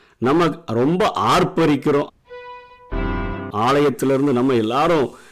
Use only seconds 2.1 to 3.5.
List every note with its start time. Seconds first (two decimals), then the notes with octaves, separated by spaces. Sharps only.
2.27 B4
2.92 E1 G2 C3 F3 C4 E4